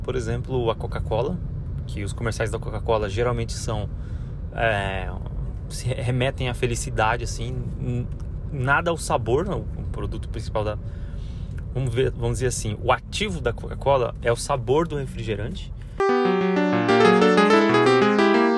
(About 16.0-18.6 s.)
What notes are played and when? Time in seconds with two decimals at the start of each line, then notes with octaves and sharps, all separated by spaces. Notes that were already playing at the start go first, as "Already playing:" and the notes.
Already playing: G4
16.09 B3
16.25 F#3
16.41 F#3
16.56 D4
16.72 A#2
16.89 A#3 G4
17.00 A4
17.05 F#3 G#4
17.21 D4 A4
17.37 G#3 G#4
17.50 A4
17.53 E4
17.61 A4
17.69 B2 G#4
17.86 C4 G4
18.01 G#3 G#4
18.19 E4 G4
18.34 A#3